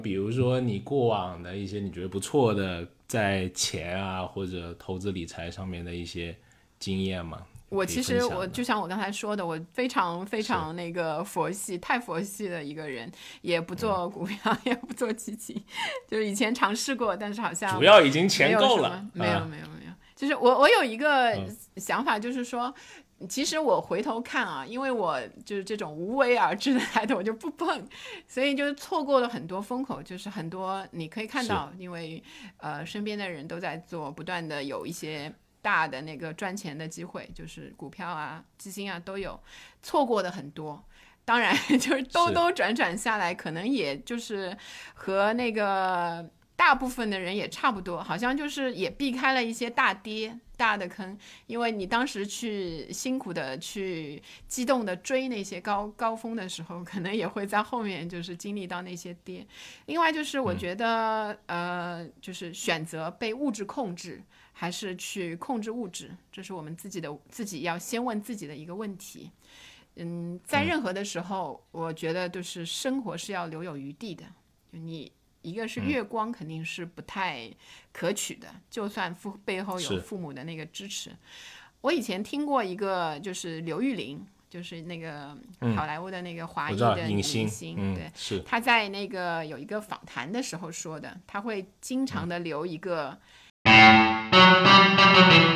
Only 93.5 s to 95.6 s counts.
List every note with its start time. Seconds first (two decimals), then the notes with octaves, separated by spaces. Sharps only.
93.66 A2
94.33 F#3
94.66 G3
94.98 G3
95.14 F#3
95.30 E3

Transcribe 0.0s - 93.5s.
比如说你过往的一些你觉得不错的，在钱啊或者投资理财上面的一些经验吗？我其实我就像我刚才说的，我非常非常那个佛系，太佛系的一个人，也不做嗯股票， 也不做基金，就是以前尝试过，但是好像主要已经钱够了么，没有啊。没有没有，就是我我有一个嗯。想法，就是说。其实我回头看啊，因为我就是这种无为而治的态度，我就不碰，所以就是错过了很多风口，就是很多你可以看到，因为呃身边的人都在做，不断的有一些大的那个赚钱的机会，就是股票啊、基金啊都有，错过的很多。当然， 就是兜兜转转下来，可能也就是和那个大部分的人也差不多，好像就是也避开了一些大跌、大的坑，因为你当时去辛苦的去激动的追那些高高峰的时候，可能也会在后面就是经历到那些跌。另外就是我觉得，呃，就是选择被物质控制，还是去控制物质，这是我们自己的自己要先问自己的一个问题。嗯，在任何的时候，我觉得就是生活是要留有余地的。就你一个是月光，肯定是不太可取的，就算父背后有父母的那个支持。我以前听过一个，就是刘玉玲，就是那个好莱坞的那个华裔的影星，星，嗯对，，是。他在那个有一个访谈的时候说的，他会经常的留一个。